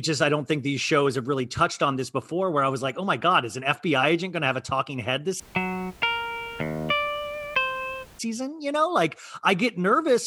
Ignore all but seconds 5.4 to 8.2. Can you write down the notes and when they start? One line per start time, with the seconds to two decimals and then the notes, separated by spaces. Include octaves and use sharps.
5.56 F#3
6.03 A#4
6.60 D#2
6.90 D5
7.56 C5